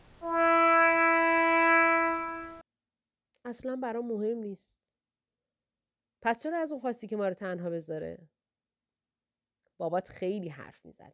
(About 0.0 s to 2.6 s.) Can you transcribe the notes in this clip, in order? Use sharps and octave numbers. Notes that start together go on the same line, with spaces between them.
E4